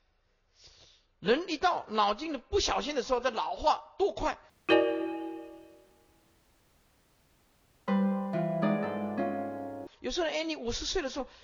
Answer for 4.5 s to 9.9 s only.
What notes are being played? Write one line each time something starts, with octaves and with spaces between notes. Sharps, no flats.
E4 F#4 A#4 D5 D#5 G#5
G3 B4 C5
E3 F4
G#3 D#4 G#4 D5 F#5
G#2 A4
C#4 F4